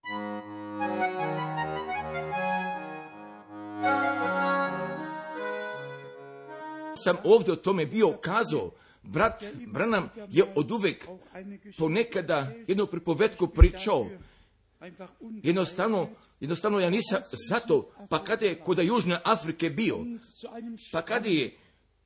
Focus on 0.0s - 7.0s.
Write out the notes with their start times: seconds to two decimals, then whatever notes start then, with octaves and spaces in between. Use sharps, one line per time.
0.05 G#2 B5
0.43 G#2
0.80 F#3 G#5
0.99 F#5
1.19 D#3 G#5
1.37 B5
1.56 D#2 A#5
1.76 B5
1.88 F#5
1.94 D#2 G#5
2.14 F5
2.32 F#3 G#5
2.70 D#3
3.08 G#2
3.45 G#2
3.83 C#4 F#5
4.02 F5
4.21 F#3 B4
4.40 C#5
4.58 D#2
4.97 D#4
5.35 G#3 B4
5.73 C#3
6.11 C#3
6.48 D#4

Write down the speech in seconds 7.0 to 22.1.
sam ovdje o tome bio kazao, brat Branam je od uvek ponekada jednu pripovetku pričao, Jednostavno, jednostavno ja nisam zato, pa kada je kod Južne Afrike bio, pa kada je